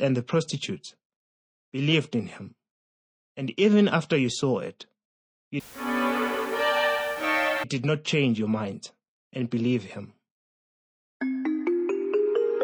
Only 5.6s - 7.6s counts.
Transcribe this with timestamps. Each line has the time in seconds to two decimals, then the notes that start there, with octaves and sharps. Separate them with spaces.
5.76 B3 C#4 D4 G4 A4 B4
6.52 A#4 D5 G5 A5
7.18 D#4 C#5 E5 F5 G5 A5